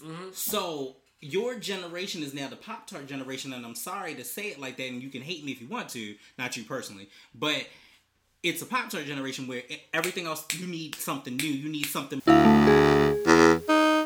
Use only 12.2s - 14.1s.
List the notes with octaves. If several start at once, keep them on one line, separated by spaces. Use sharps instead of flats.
D2 E4 F5
A3
G#4
E2
D#4